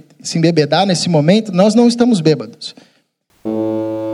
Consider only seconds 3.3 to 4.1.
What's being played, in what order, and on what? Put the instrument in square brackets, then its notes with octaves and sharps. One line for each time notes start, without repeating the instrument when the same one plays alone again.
[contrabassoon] A2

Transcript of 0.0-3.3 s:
embebedar nesse momento, nós não estamos bêbados.